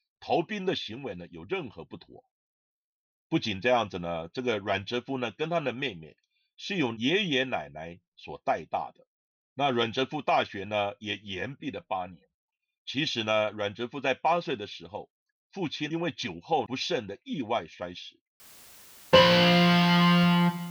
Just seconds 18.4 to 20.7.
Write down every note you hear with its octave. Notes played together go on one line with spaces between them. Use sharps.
F3 C5 B5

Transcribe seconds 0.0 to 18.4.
逃兵的行为呢有任何不妥。不仅这样子呢，这个阮哲夫呢跟他的妹妹是由爷爷奶奶所带大的。那阮哲夫大学呢也延毕了八年。其实呢，阮哲夫在八岁的时候，父亲因为酒后不慎的意外摔死。